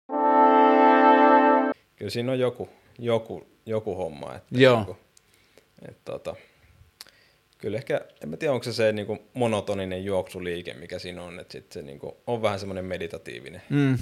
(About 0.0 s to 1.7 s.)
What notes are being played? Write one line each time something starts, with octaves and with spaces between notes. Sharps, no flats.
C4 D4 E4 A4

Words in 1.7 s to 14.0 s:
kyllä siinä on joku, joku, joku homma. Että Joo. Niinku, et, tota, kyllä ehkä, en mä tiedä, onko se se niin kuin monotoninen juoksuliike, mikä siinä on, että sit se niin kuin, on vähän semmoinen meditatiivinen, mm.